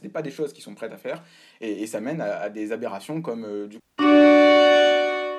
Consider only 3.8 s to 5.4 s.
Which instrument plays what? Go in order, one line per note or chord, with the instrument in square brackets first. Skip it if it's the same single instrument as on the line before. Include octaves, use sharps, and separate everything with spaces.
[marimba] D4 [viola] F#4 D5